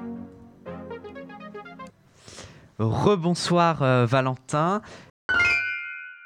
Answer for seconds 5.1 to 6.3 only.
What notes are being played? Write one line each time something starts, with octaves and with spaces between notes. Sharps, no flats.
F#6
F6
C7
D#7
D7